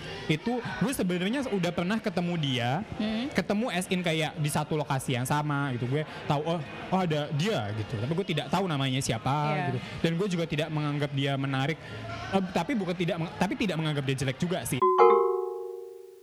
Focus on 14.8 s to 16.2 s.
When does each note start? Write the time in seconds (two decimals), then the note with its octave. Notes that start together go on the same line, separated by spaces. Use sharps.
14.82 F#4
14.98 F#4 A4 A#4 F#5 G#5 C#6
15.10 G4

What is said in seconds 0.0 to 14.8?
itu gue sebenarnya udah pernah ketemu dia Hmm. ketemu as in kayak di satu lokasi yang sama gitu. Gue tahu oh oh ada dia gitu. Tapi gue tidak tahu namanya siapa Iya. gitu. Dan gue juga tidak menganggap dia menarik. Eh, tapi bukan tidak tapi tidak menganggap dia jelek juga sih.